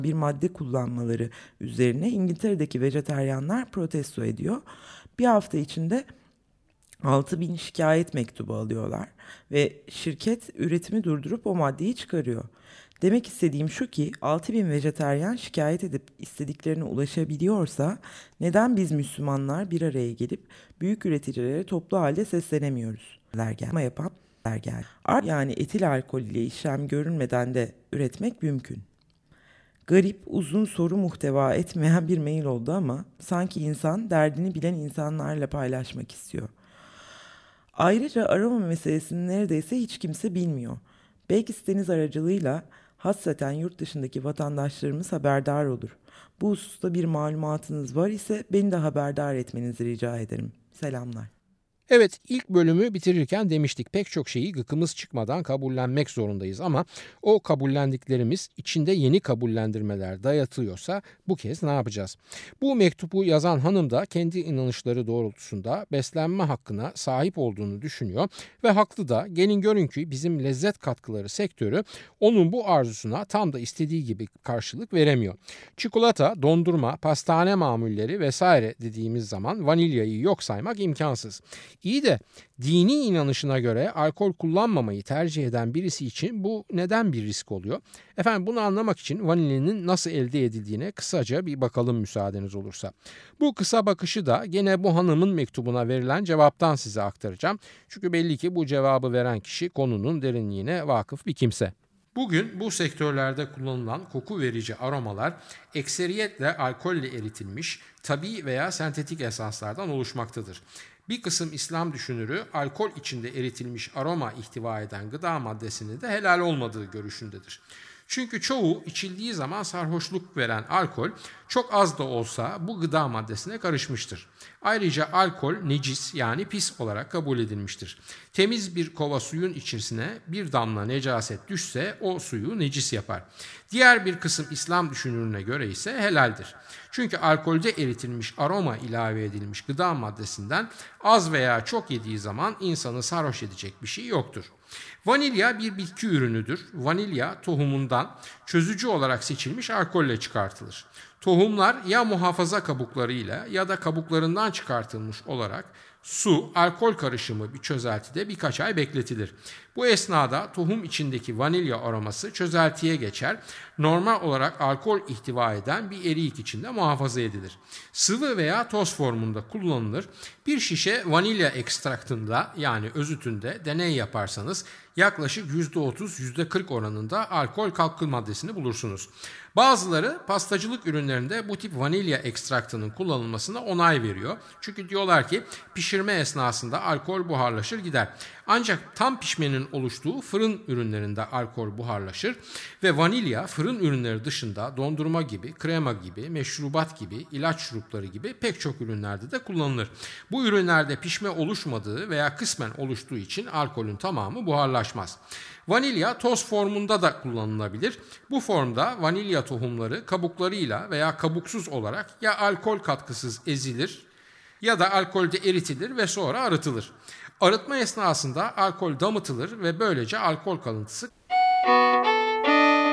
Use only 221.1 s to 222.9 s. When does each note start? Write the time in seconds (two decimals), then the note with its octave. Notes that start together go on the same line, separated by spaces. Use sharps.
221.31 F#5
221.65 B3 F#4
222.05 A4
222.44 D4 D#5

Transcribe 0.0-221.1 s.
bir madde kullanmaları üzerine İngiltere'deki vejeteryanlar protesto ediyor bir hafta içinde 6 bin şikayet mektubu alıyorlar ve şirket üretimi durdurup o maddeyi çıkarıyor. Demek istediğim şu ki 6 bin vejeteryan şikayet edip istediklerine ulaşabiliyorsa neden biz Müslümanlar bir araya gelip büyük üreticilere toplu halde seslenemiyoruz? Ama yapan gel. Yani etil alkol ile işlem görünmeden de üretmek mümkün. Garip, uzun soru muhteva etmeyen bir mail oldu ama sanki insan derdini bilen insanlarla paylaşmak istiyor. Ayrıca arama meselesini neredeyse hiç kimse bilmiyor. Belki siteniz aracılığıyla hasreten yurt dışındaki vatandaşlarımız haberdar olur. Bu hususta bir malumatınız var ise beni de haberdar etmenizi rica ederim. Selamlar. Evet ilk bölümü bitirirken demiştik pek çok şeyi gıkımız çıkmadan kabullenmek zorundayız ama o kabullendiklerimiz içinde yeni kabullendirmeler dayatıyorsa bu kez ne yapacağız? Bu mektubu yazan hanım da kendi inanışları doğrultusunda beslenme hakkına sahip olduğunu düşünüyor ve haklı da gelin görün ki bizim lezzet katkıları sektörü onun bu arzusuna tam da istediği gibi karşılık veremiyor. Çikolata, dondurma, pastane mamulleri vesaire dediğimiz zaman vanilyayı yok saymak imkansız. İyi de dini inanışına göre alkol kullanmamayı tercih eden birisi için bu neden bir risk oluyor? Efendim bunu anlamak için vanilinin nasıl elde edildiğine kısaca bir bakalım müsaadeniz olursa. Bu kısa bakışı da gene bu hanımın mektubuna verilen cevaptan size aktaracağım. Çünkü belli ki bu cevabı veren kişi konunun derinliğine vakıf bir kimse. Bugün bu sektörlerde kullanılan koku verici aromalar ekseriyetle alkolle eritilmiş tabi veya sentetik esanslardan oluşmaktadır. Bir kısım İslam düşünürü alkol içinde eritilmiş aroma ihtiva eden gıda maddesinin de helal olmadığı görüşündedir. Çünkü çoğu içildiği zaman sarhoşluk veren alkol çok az da olsa bu gıda maddesine karışmıştır. Ayrıca alkol necis yani pis olarak kabul edilmiştir. Temiz bir kova suyun içerisine bir damla necaset düşse o suyu necis yapar. Diğer bir kısım İslam düşünürüne göre ise helaldir. Çünkü alkolde eritilmiş aroma ilave edilmiş gıda maddesinden az veya çok yediği zaman insanı sarhoş edecek bir şey yoktur. Vanilya bir bitki ürünüdür. Vanilya tohumundan çözücü olarak seçilmiş alkolle çıkartılır. Tohumlar ya muhafaza kabuklarıyla ya da kabuklarından çıkartılmış olarak su, alkol karışımı bir çözeltide birkaç ay bekletilir. Bu esnada tohum içindeki vanilya aroması çözeltiye geçer. Normal olarak alkol ihtiva eden bir eriyik içinde muhafaza edilir. Sıvı veya toz formunda kullanılır. Bir şişe vanilya ekstraktında yani özütünde deney yaparsanız yaklaşık %30 %40 oranında alkol katkı maddesini bulursunuz. Bazıları pastacılık ürünlerinde bu tip vanilya ekstraktının kullanılmasına onay veriyor. Çünkü diyorlar ki pişirme esnasında alkol buharlaşır gider. Ancak tam pişmenin oluştuğu fırın ürünlerinde alkol buharlaşır ve vanilya fırın ürünleri dışında dondurma gibi, krema gibi, meşrubat gibi, ilaç şurupları gibi pek çok ürünlerde de kullanılır. Bu ürünlerde pişme oluşmadığı veya kısmen oluştuğu için alkolün tamamı buharlaşmaz. Vanilya toz formunda da kullanılabilir. Bu formda vanilya tohumları kabuklarıyla veya kabuksuz olarak ya alkol katkısız ezilir ya da alkolde eritilir ve sonra arıtılır. Arıtma esnasında alkol damıtılır ve böylece alkol kalıntısı